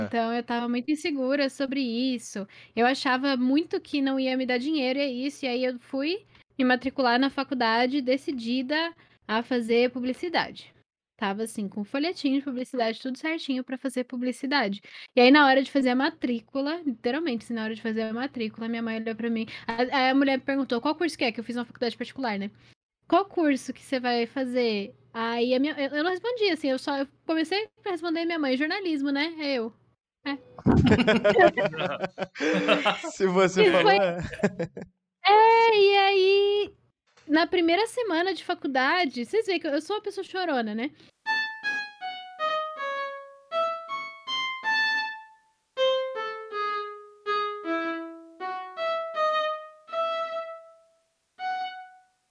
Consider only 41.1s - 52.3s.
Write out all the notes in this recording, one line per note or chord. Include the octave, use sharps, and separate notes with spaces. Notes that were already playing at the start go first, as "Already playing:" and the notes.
A5
G#5
F#5
D#5
C#5
E5
C#6
C6
A5
C5
A4
G#4
G#4
E4
F#4
E5
D#5
E5
F#5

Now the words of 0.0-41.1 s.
É. Então eu tava muito insegura sobre isso. Eu achava muito que não ia me dar dinheiro, e é isso. E aí eu fui me matricular na faculdade decidida a fazer publicidade. Tava assim, com folhetinho de publicidade, tudo certinho pra fazer publicidade. E aí, na hora de fazer a matrícula, literalmente, assim, na hora de fazer a matrícula, minha mãe olhou pra mim. A, a mulher perguntou qual curso que é, que eu fiz uma faculdade particular, né? Qual curso que você vai fazer? Aí a minha, eu, eu não respondi, assim, eu só eu comecei a responder minha mãe, jornalismo, né? É eu. Se você E falou. foi- é. É, e aí, na primeira semana de faculdade, vocês veem que eu- sou uma pessoa chorona, né?